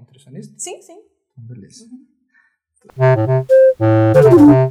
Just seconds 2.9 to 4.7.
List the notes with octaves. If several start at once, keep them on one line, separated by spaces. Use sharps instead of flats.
C3
A2
C3
C5
A2
D3 C5
A4
C3
F4
A2 D4
C3